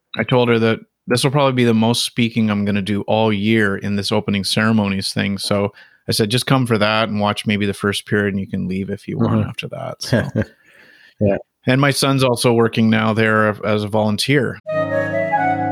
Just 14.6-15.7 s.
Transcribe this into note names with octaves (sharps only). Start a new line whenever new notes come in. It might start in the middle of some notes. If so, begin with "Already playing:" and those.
G#2 D#3 F#3 C#4 D#5
C#5
E5
G#5
G#2 D#3 F#3 C#4 F#5